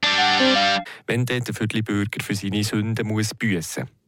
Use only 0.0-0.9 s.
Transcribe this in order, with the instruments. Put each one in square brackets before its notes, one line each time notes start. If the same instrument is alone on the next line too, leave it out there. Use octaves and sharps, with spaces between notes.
[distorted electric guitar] G3 D4
[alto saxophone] F#5
C4
F5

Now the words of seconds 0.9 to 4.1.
wenn dann der Viertelbürger für seine Sünden muss büssen muss.